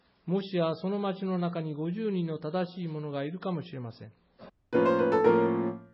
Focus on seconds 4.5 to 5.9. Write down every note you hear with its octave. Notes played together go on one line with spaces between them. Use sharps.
A2 F3 A#3 C#4 F4 B4
C5
B4
A4
A2 F3 A#3 C#4 F4 A#4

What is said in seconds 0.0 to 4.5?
もしやその町の中に50人の正しい者がいるかもしれません。